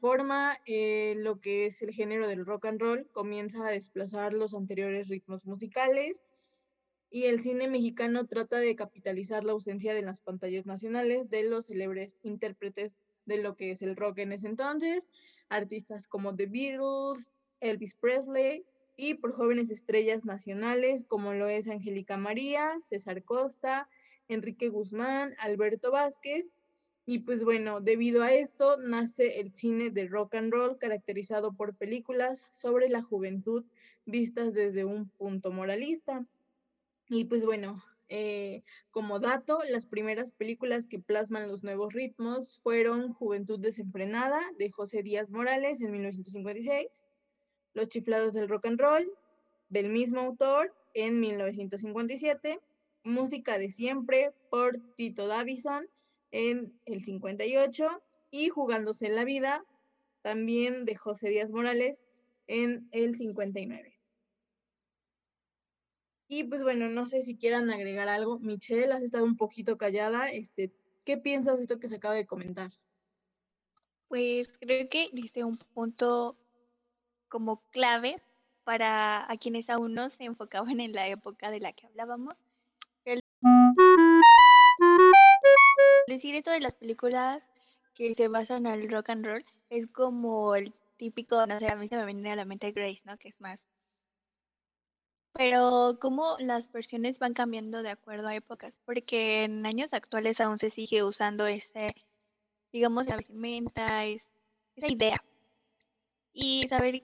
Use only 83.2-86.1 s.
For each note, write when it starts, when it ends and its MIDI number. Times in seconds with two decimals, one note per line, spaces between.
83.44 83.68 59
83.78 83.94 66
83.97 84.19 64
84.22 84.38 82
84.38 84.69 83
84.81 84.94 65
84.98 85.13 66
85.13 85.32 79
85.44 85.54 73
85.56 85.70 85
85.78 85.99 73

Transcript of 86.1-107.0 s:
decir esto de las películas que se basan el rock and roll es como el típico, no sé, a mí se me viene a la mente Grace, ¿no? Que es más pero cómo las versiones van cambiando de acuerdo a épocas, porque en años actuales aún se sigue usando ese, digamos, la vestimenta, esa idea. Y saber